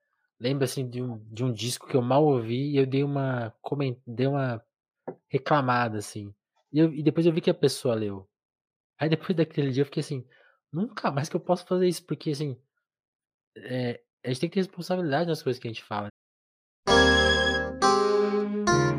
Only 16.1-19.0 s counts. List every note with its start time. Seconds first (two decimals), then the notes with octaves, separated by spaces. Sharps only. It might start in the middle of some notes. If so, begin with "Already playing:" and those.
16.88 D#2 G3 A#3 C4 G#6
17.82 G#3 C4 G4
18.67 D#2 C#3 F4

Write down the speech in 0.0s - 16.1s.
lembro, assim, de um, de um disco que eu mal ouvi e eu dei uma, coment, dei uma reclamada, assim. E, eu, e depois eu vi que a pessoa leu. Aí depois daquele dia eu fiquei assim, nunca mais que eu posso fazer isso, porque, assim, é, a gente tem que ter responsabilidade nas coisas que a gente fala,